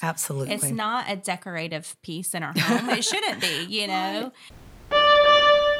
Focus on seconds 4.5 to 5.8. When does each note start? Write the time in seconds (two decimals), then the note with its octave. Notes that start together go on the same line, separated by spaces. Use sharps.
4.93 D5
5.26 D5